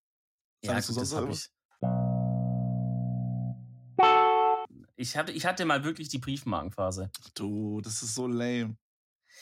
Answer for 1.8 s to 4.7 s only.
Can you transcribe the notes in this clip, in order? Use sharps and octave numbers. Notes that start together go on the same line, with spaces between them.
B1
F#4 A4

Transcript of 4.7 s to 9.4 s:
Ich hatte, ich hatte mal wirklich die Briefmarkenphase. Du, das ist so lame.